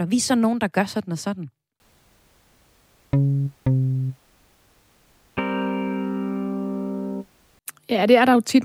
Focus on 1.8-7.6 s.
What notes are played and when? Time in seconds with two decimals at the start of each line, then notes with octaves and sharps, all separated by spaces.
3.13 C#3
3.66 C3
5.38 G3 C4 A#4